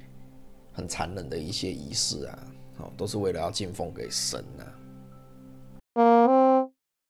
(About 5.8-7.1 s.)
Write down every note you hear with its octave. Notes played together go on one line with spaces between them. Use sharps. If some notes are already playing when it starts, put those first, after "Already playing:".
A#3
C4